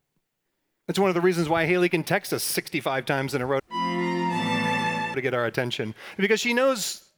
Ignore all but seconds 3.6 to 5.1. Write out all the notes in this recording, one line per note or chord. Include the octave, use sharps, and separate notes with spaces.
F3 A3 C4 F4 B5
A#5
A2 E3 G3 B3 A5